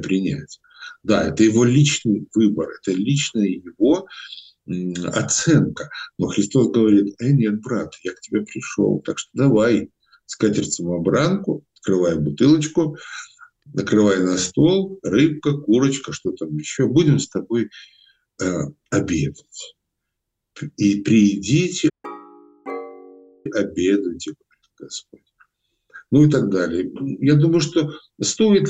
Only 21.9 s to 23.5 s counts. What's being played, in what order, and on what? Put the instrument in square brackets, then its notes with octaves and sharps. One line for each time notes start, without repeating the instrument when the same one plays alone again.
[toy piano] D4 F4 G#4 G#5 D#6 E6
C#4 F#4 G#4 A#4 D5 F#5